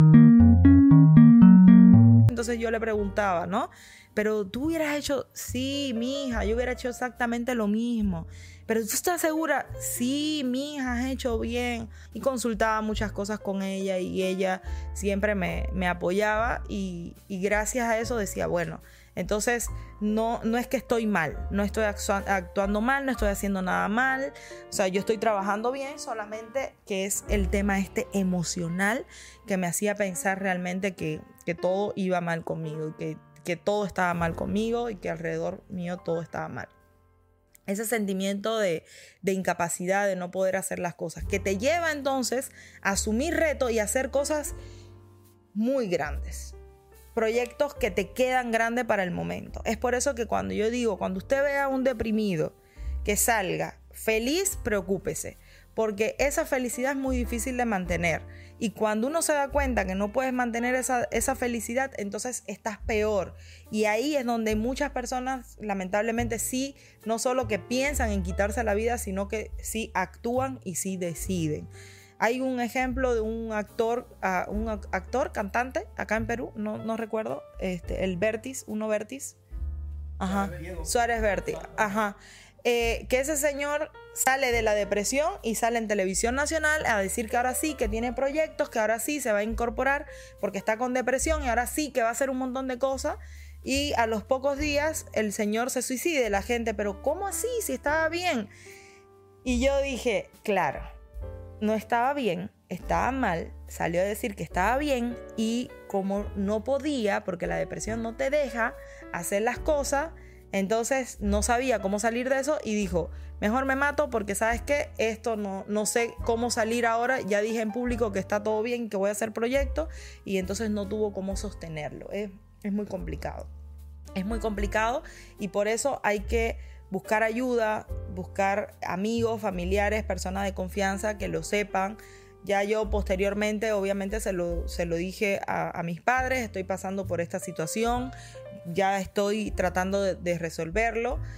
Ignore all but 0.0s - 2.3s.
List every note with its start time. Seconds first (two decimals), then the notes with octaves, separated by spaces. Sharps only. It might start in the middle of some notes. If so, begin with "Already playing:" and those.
Already playing: D#3
0.14 A#3
0.40 F2
0.65 C#4
0.91 D#3
1.17 A#3
1.42 F#3
1.68 A#3
1.93 A2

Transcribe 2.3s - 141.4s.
Entonces yo le preguntaba, ¿no? Pero tú hubieras hecho, sí, mi hija, yo hubiera hecho exactamente lo mismo. Pero tú estás segura, sí, mi hija has hecho bien. Y consultaba muchas cosas con ella y ella siempre me, me apoyaba y, y gracias a eso decía, bueno, entonces, no, no es que estoy mal, no estoy actuando mal, no estoy haciendo nada mal, o sea, yo estoy trabajando bien, solamente que es el tema este emocional que me hacía pensar realmente que, todo iba mal conmigo, que, que todo estaba mal conmigo y que alrededor mío todo estaba mal. Ese sentimiento de, de, incapacidad, de no poder hacer las cosas, que te lleva entonces a asumir retos y hacer cosas muy grandes proyectos que te quedan grandes para el momento. Es por eso que cuando yo digo, cuando usted vea a un deprimido que salga feliz, preocúpese, porque esa felicidad es muy difícil de mantener. Y cuando uno se da cuenta que no puedes mantener esa, esa felicidad, entonces estás peor. Y ahí es donde muchas personas, lamentablemente, sí, no solo que piensan en quitarse la vida, sino que sí actúan y sí deciden. Hay un ejemplo de un actor, uh, un actor, cantante, acá en Perú, no, no recuerdo, este, el Vertis, uno Vertis. Ajá. Suárez Vertis. Ajá. Eh, que ese señor sale de la depresión y sale en televisión nacional a decir que ahora sí, que tiene proyectos, que ahora sí se va a incorporar porque está con depresión y ahora sí que va a hacer un montón de cosas. Y a los pocos días el señor se suicide, la gente, pero ¿cómo así? Si estaba bien. Y yo dije, claro, no estaba bien, estaba mal, salió a decir que estaba bien y como no podía, porque la depresión no te deja hacer las cosas, entonces no sabía cómo salir de eso y dijo, mejor me mato porque sabes que esto no, no sé cómo salir ahora, ya dije en público que está todo bien, que voy a hacer proyectos y entonces no tuvo cómo sostenerlo. Es, es muy complicado. Es muy complicado y por eso hay que buscar ayuda, buscar amigos, familiares, personas de confianza que lo sepan. Ya yo posteriormente, obviamente, se lo, se lo dije a, mis padres, estoy pasando por esta situación, ya estoy tratando de, resolverlo.